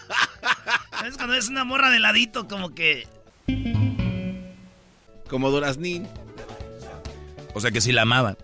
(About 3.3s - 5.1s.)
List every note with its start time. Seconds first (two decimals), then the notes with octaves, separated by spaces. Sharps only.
3.48 G#1 C4
3.65 A#3
3.74 G#2
3.82 C4
3.99 A#1 F#3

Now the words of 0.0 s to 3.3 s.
¿Sabes cuando es una morra de ladito como que...